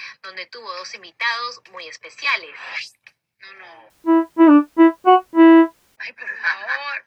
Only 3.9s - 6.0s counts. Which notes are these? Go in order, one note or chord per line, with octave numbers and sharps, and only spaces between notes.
E4
E4
D4
E4
F#4
E4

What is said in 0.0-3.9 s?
donde tuvo dos invitados muy especiales. No, no.